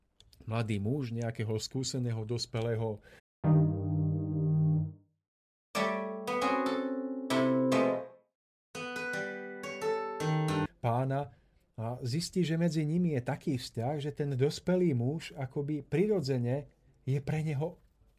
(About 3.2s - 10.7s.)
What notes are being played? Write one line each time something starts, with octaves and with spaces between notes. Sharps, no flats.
G2 D#3
G3 A3 A4 C#5 D5
B3
C4 C#4 F#4 G#4
A4
C3 E4 A4
B2 F3 G#3 A3
B3
B4
G3
C#5
A4
D#3
G2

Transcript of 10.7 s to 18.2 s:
pána, a zistí, že medzi nimi je taký vzťah, že ten dospelý muž akoby prirodzene je pre neho